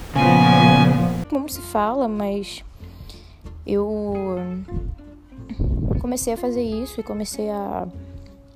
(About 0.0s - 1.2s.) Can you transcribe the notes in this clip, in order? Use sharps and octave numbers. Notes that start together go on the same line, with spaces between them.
A#2 C#3 F3 B3 G#5